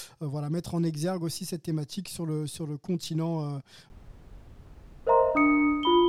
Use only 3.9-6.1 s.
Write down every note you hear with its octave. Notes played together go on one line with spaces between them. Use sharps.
A#4 C5 D#5 E5 A#5 C6
D4 D#6 C#7
F4 B5 G7